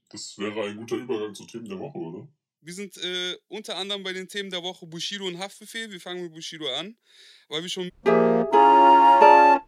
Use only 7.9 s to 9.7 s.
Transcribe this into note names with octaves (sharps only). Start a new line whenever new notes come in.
A#2 F3 A#3 G4 G#4 E5
C#4 E4 F4 G#4 A#5
G#4 D5 A5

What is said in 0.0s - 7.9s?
Das wäre ein guter Übergang zu Themen der Woche, oder? Wir sind äh, unter anderem bei den Themen der Woche Bushido und Haftbefehl. Wir fangen mit Bushido an. Weil wir schon